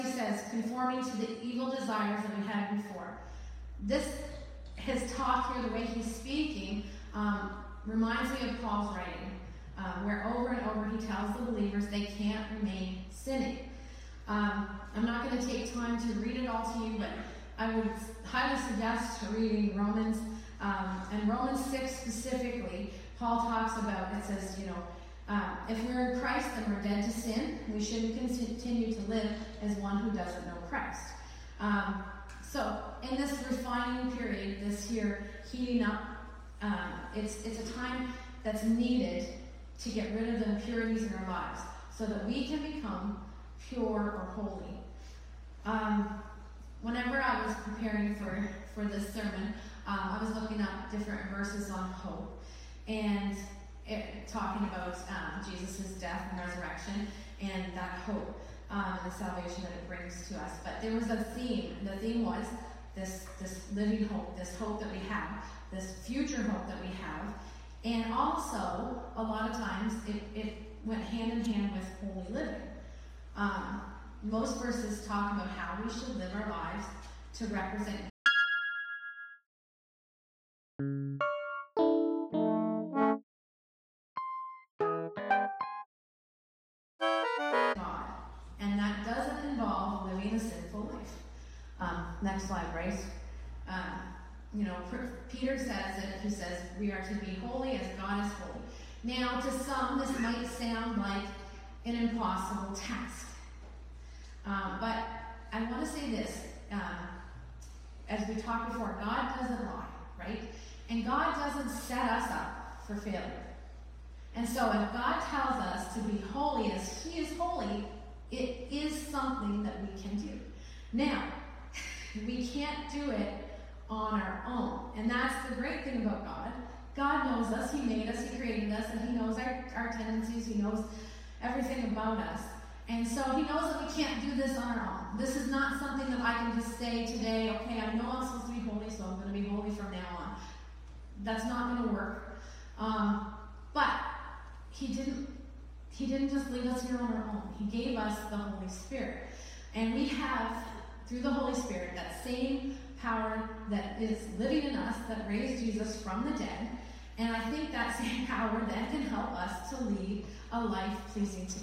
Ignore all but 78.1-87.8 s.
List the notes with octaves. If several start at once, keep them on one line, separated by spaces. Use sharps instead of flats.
F6 G#6
C#3
D5 C#6 F6
D4 E4 A4
F3 A3 D#4
A3 C#4
C6
E3 G#4
G#3 B3 D5
G5
G#5 C6
E4 C#5 G5 G6
A#4 B4 A#5
D4 F#5
B3 G#4 A#4 B4 C#5 D#5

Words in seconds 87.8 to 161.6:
God. And that doesn't involve living a sinful life. Um, next slide, Bryce. Um, you know, Peter says it, he says, we are to be holy as God is holy. Now, to some, this might sound like an impossible task. Um, but I want to say this. Um, as we talked before, God doesn't lie, right? And God doesn't set us up for failure. And so if God tells us to be holy as He is holy, it is something that we can do. Now, we can't do it on our own. And that's the great thing about God. God knows us, He made us, He created us, and He knows our, our tendencies, He knows everything about us. And so He knows that we can't do this on our own. This is not something that I can just say today, okay, I know I'm supposed to be holy, so I'm going to be holy from now on. That's not going to work. Um, but He didn't. He didn't just leave us here on our own. He gave us the Holy Spirit. And we have, through the Holy Spirit, that same power that is living in us that raised Jesus from the dead. And I think that same power then can help us to lead a life pleasing to